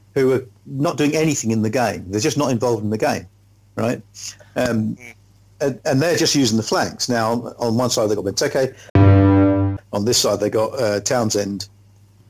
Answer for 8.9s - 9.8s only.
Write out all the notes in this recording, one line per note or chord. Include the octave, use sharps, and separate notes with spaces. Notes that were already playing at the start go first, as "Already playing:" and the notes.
G2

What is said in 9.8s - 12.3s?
on this side they've got uh, Townsend,